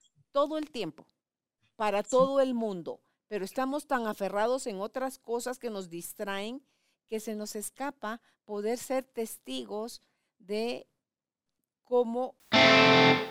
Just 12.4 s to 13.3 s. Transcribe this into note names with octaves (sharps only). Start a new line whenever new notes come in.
A3 C4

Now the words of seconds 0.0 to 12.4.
todo el tiempo, para todo el mundo. Pero estamos tan aferrados en otras cosas que nos distraen que se nos escapa poder ser testigos de cómo